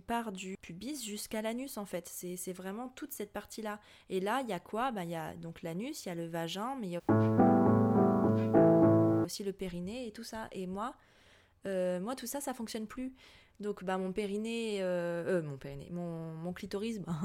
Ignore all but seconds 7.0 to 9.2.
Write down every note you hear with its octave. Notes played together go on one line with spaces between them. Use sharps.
A2
G3 B3 E4 G4
A2
G3 B3 E4 G4
A2
E3 A3 E4 G4
A2